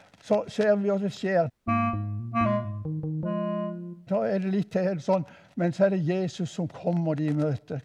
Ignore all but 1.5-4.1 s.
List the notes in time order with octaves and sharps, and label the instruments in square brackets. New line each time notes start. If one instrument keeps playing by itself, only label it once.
[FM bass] G#2 [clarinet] A#3
[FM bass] G#2
A#2
[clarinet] A#3
[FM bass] G#2
[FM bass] A#2 [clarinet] G#3
[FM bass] G#2
D#3
D#3
[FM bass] F3 [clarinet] G#3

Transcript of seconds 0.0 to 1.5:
Så ser vi at det skjer.